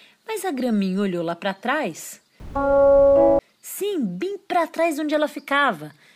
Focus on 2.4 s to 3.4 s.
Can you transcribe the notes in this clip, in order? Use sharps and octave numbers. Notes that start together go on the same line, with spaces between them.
C#4
E3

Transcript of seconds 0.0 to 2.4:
mas a graminha olhou lá para trás.